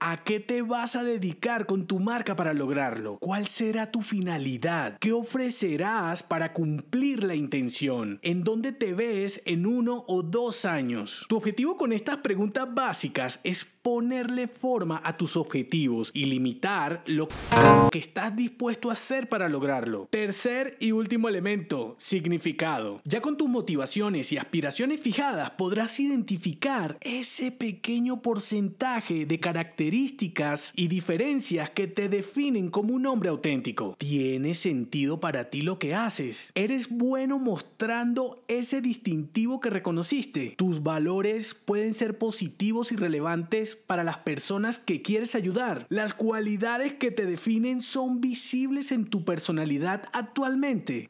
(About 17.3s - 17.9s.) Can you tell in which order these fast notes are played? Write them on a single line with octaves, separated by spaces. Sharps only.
A#3 A#2 C#3 G#3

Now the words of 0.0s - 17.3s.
¿A qué te vas a dedicar con tu marca para lograrlo? ¿Cuál será tu finalidad? ¿Qué ofrecerás para cumplir la intención? ¿En dónde te ves en uno o dos años? Tu objetivo con estas preguntas básicas es ponerle forma a tus objetivos y limitar lo